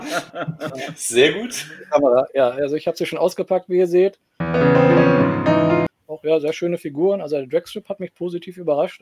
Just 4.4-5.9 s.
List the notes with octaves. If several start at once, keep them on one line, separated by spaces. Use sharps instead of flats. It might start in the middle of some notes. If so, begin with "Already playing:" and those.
Already playing: E2
B3
C#3
C4
F3
C#4
G#2
E3 D#4
F4